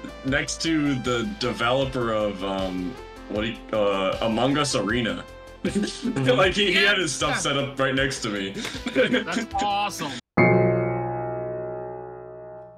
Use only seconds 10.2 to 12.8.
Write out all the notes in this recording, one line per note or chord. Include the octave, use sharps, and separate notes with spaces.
B1 F3 C7 C#7